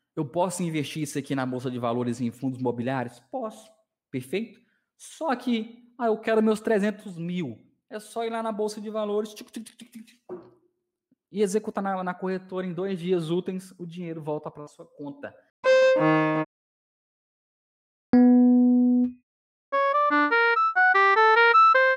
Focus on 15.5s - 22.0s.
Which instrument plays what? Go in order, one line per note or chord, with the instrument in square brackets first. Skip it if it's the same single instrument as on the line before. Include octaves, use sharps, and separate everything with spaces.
[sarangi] C5
D#3
[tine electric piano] B3
[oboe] C#5
D5
D4
A#4
E6
F#5
G4
A4
A#4
E6
C5